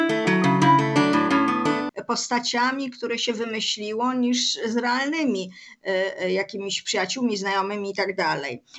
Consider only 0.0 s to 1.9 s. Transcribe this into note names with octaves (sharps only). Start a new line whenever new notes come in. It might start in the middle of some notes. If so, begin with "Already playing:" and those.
Already playing: E4
A3
F#3
C#3
C#3 E4
A3
F#3 D4
A2
A2 C#4
B3
A3 D4